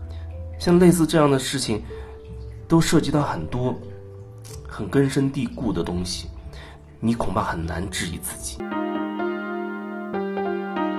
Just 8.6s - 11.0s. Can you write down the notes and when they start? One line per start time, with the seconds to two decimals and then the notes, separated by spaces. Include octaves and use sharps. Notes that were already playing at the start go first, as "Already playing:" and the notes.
Already playing: G#3 F4 G4
8.71 D#4
8.95 D#4
9.19 F4
10.13 G3 G4
10.37 G4
10.45 F4
10.76 D#4